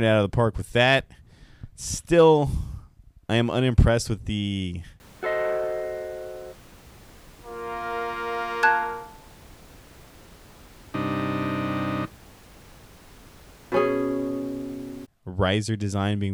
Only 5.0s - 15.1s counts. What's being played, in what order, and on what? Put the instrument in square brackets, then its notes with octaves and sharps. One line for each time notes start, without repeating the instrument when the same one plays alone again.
[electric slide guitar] F#4 A4 C5 D#5
[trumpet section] A#3 F4 A#4
[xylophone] A5 F#6 G#6
[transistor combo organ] G2 C3 D4 D#4
[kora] B2 C#4 G#4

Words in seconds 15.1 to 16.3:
riser design being